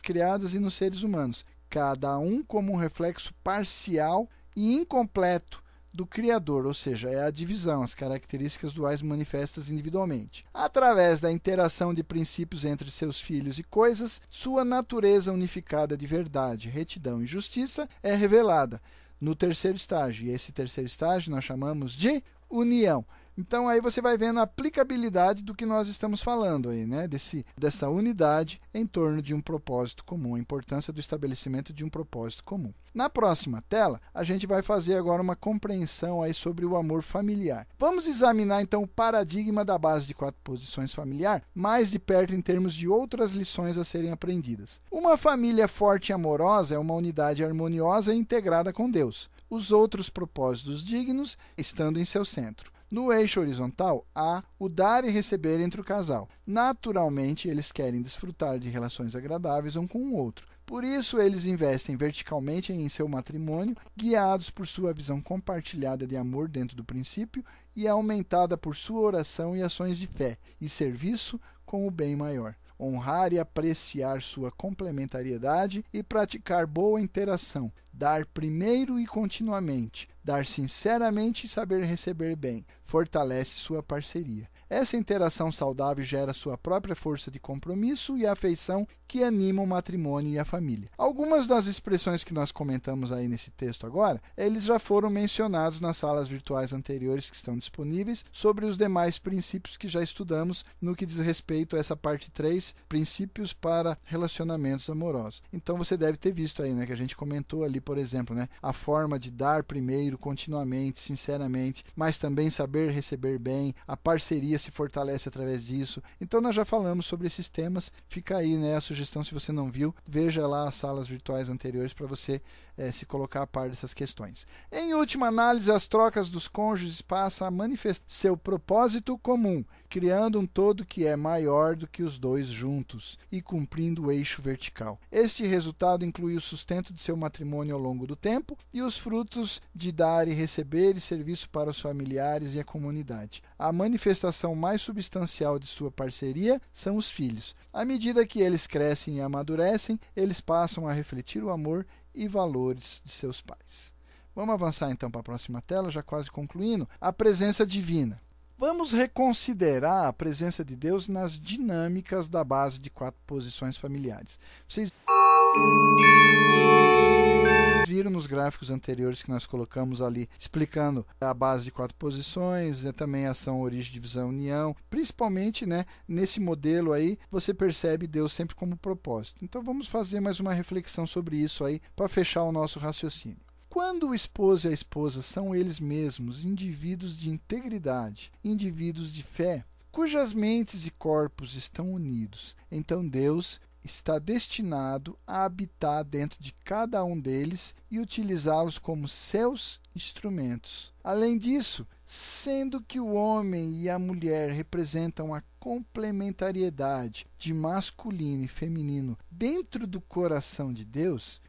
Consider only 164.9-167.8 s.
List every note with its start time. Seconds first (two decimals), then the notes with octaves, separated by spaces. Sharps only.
165.08 G4 A#4 C#6 E6
165.55 D3 G#3 A3 D#7
165.98 C#6 A6 D7 E7
166.49 F#4 A4
166.88 D2 G#3 A3
167.45 A5 G6 C#7